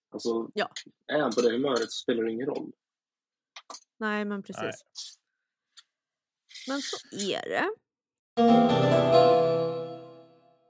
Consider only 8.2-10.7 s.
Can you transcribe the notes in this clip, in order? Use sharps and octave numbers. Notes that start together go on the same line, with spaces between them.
A#3
E2 C4
C3 D4
D4
E2 E4
E3 F4